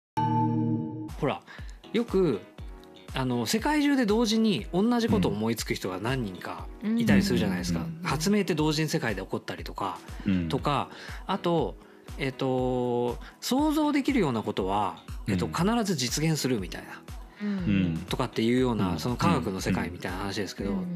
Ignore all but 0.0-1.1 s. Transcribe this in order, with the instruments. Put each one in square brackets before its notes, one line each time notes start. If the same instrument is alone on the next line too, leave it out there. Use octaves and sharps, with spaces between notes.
[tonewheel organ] A#2 D#3 [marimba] A5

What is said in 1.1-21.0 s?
ほらよくあの世界中で同時に同じことを思いつく人が何人かいたりするじゃないですか、うん。発明って同時に世界で起こったりとか、うん。とか。あとえっ、と想像できるようなことは、えっとうん。必ず実現するみたいな。とかっていうよううなん。その科学の世界みたいな話ですけど、うん。